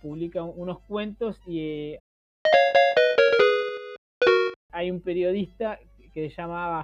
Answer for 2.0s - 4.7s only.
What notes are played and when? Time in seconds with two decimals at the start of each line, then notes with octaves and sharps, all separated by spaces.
2.45 D#5
2.53 C#5 F5
2.75 C#5 F5
2.97 B4 D#5
3.18 A#4 C#5
3.32 A#4
3.39 G#4 B4
4.22 B4
4.27 F#4 A#4